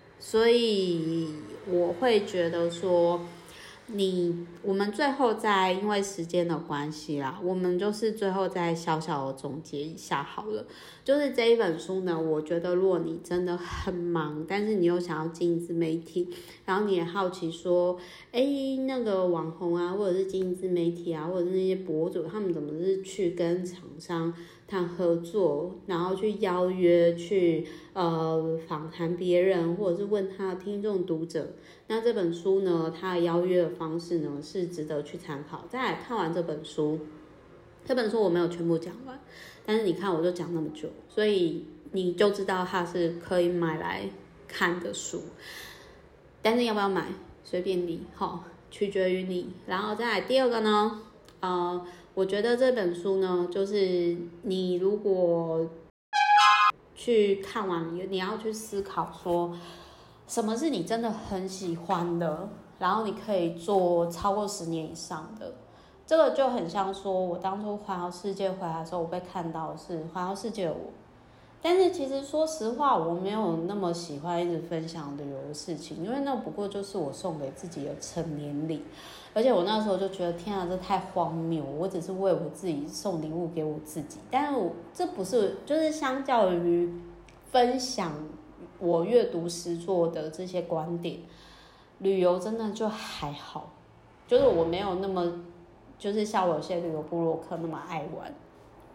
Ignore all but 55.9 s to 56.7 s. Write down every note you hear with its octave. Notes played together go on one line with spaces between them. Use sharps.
G5 G#5
C6 D#6 E6 F#6 G#6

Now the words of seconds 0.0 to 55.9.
所以我会觉得说，你我们最后再因为时间的关系啦，我们就是最后再小小的总结一下好了。就是这一本书呢，我觉得如果你真的很忙，但是你又想要经营自媒体，然后你也好奇说，哎，那个网红啊，或者是经营自媒体啊，或者是那些博主，他们怎么是去跟厂商谈合作，然后去邀约，去呃访谈别人，或者是问他的听众读者。那这本书呢，它的邀约的方式呢，是值得去参考。再来看完这本书，这本书我没有全部讲完，但是你看我就讲那么久，所以你就知道它是可以买来看的书。但是要不要买，随便你，好，取决于你。然后再来第二个呢，呃。我觉得这本书呢，就是你如果